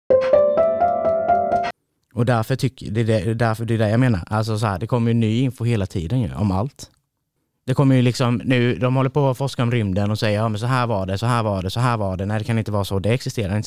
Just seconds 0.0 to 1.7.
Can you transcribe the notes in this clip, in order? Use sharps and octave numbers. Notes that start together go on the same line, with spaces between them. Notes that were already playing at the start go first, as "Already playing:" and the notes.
C5
D5
E5
F5
E5
F5
F5